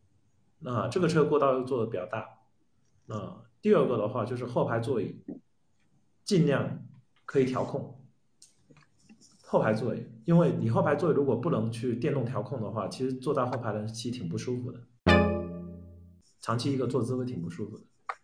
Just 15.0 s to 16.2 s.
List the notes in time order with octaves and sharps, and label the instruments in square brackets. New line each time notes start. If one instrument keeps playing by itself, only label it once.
[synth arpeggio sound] F2 G#3 D5 D#7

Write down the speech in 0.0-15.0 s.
那这个车过道又做的比较大。那第二个的话就是后排座椅，尽量可以调控。后排座椅，因为你后排座椅如果不能去电动调控的话，其实坐在后排的其实挺不舒服的，